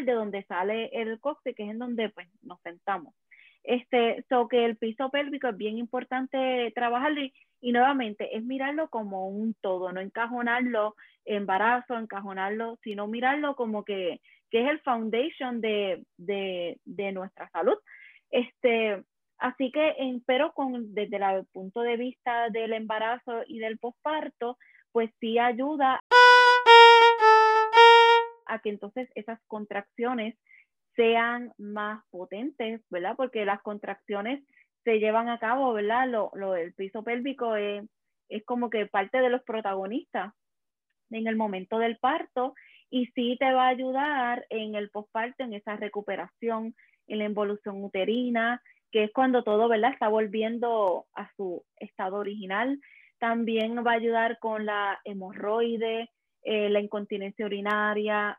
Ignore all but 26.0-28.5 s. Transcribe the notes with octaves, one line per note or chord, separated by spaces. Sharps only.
B4
A#4
A4
A#4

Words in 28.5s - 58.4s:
a que entonces esas contracciones sean más potentes, ¿verdad? Porque las contracciones se llevan a cabo, ¿verdad? Lo, lo del piso pélvico es, es como que parte de los protagonistas en el momento del parto y sí te va a ayudar en el posparto, en esa recuperación, en la involución uterina, que es cuando todo, ¿verdad? Está volviendo a su estado original. También va a ayudar con la hemorroide, eh, la incontinencia urinaria.